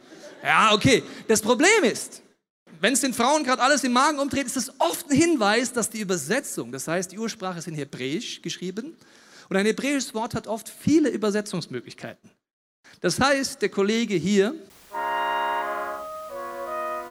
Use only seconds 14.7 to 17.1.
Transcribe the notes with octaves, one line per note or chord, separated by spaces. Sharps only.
G#3 C#4 F4 A#5
D#5
B3 F4 C#5
D#5